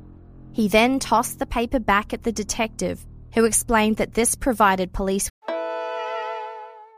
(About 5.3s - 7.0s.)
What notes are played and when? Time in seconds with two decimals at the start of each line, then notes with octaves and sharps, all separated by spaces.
5.48 E4 A4 B4 E5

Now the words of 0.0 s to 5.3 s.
He then tossed the paper back at the detective, who explained that this provided police